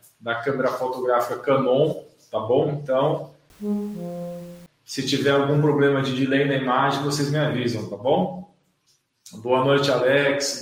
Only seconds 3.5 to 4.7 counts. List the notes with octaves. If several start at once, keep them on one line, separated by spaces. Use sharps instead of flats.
G#3
F3